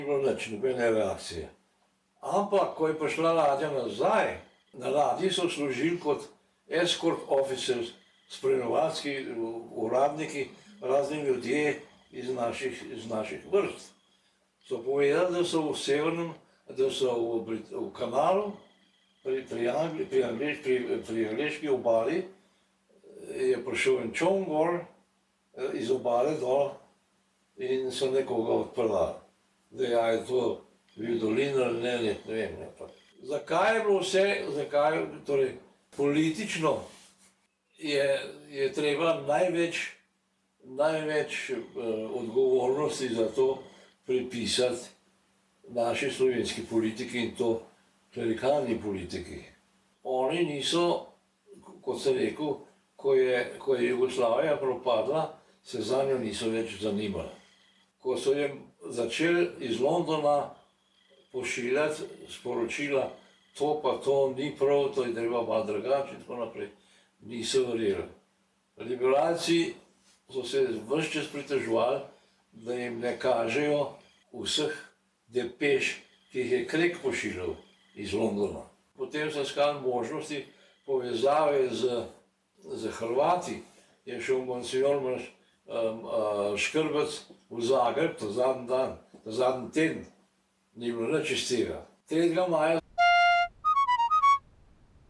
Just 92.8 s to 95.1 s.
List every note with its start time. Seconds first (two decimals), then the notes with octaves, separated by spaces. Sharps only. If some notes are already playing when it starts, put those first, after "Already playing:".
92.98 F5
93.65 D#6
93.75 C#6
93.87 B5
93.98 A#5
94.10 D#6
94.22 C#6